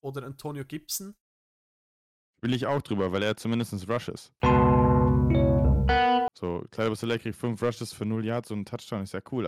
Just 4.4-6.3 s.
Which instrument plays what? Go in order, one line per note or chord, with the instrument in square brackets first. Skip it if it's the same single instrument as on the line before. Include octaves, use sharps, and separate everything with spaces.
[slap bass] C#2 F#2 [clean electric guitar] B2 [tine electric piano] B4 A5 C6
[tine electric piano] E4 C#5
C2
[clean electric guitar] B3 [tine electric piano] A#4 F#5